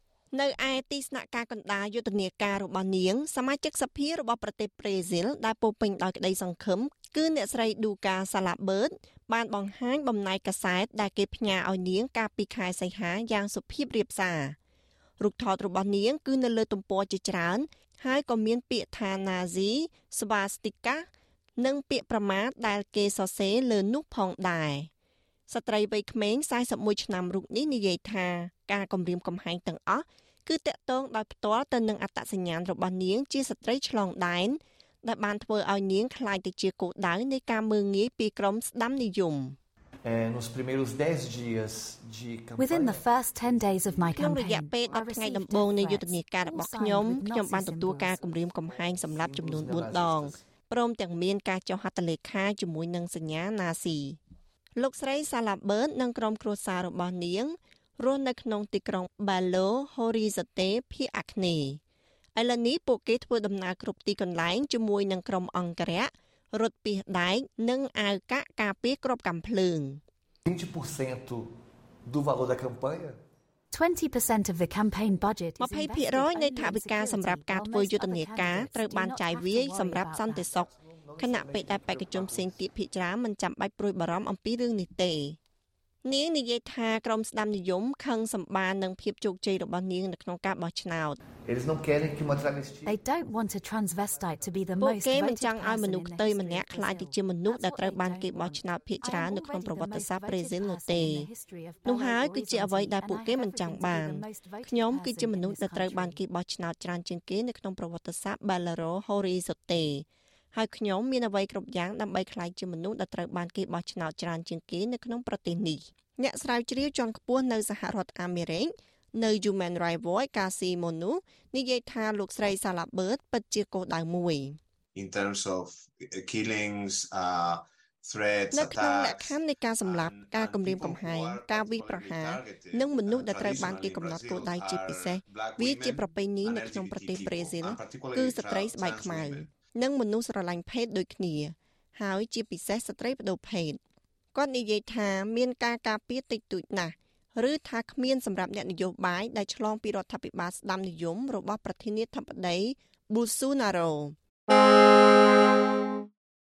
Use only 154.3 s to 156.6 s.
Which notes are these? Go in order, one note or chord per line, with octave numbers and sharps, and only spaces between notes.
G#3 C4